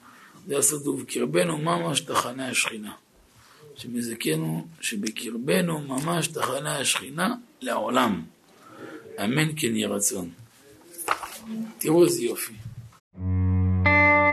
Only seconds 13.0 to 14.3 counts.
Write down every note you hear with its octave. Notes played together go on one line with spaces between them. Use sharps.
F#2
D4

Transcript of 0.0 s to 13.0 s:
זה הסוד ובקרבנו ממש תחנה השכינה. שמזכנו שבקרבנו ממש תחנה השכינה לעולם. אמן כן יהי רצון. תראו איזה יופי.